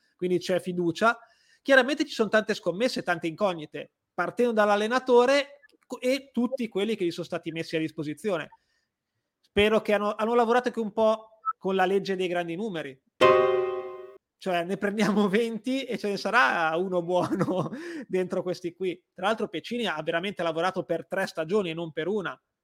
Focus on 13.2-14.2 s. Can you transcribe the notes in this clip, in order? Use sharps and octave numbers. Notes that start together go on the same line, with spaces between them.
F#4 G4 C5 D#5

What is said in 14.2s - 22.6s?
cioè ne prendiamo 20 e ce ne sarà uno buono dentro questi qui. Tra l'altro Pecini ha veramente lavorato per tre stagioni e non per una,